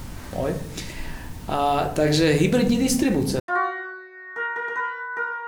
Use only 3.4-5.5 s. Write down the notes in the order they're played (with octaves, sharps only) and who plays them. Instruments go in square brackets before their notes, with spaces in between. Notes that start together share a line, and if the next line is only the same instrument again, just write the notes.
[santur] F4
F#4
A#4
A#4
A#4
B4
A#4